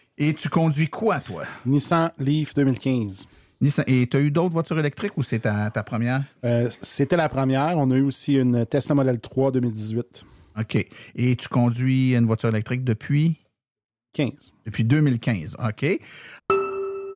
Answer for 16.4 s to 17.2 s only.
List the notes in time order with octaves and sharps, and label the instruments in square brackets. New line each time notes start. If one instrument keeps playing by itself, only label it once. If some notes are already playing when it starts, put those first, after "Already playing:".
[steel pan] G4 E6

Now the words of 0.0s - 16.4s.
Et tu conduis quoi, toi? Nissan Leaf 2015. Nissan. Et tu as eu d'autres voitures électriques ou c'est ta, ta, première? Euh, c'était la première. On a eu aussi une Tesla Model 3 2018. OK. Et tu conduis une voiture électrique depuis? 15. Depuis 2015. OK. Et